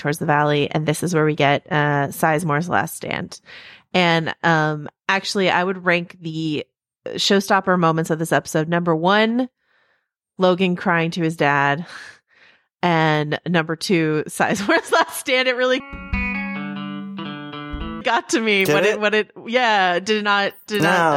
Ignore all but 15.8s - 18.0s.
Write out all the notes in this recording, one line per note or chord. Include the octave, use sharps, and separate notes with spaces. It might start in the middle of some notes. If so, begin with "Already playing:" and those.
Already playing: C#4
F#3
G3 B3
C#4
D3
D3
E3
D3
D3
B3
E3 A3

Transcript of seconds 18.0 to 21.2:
got to me. Did what it? what it, yeah, did not, did it No, not,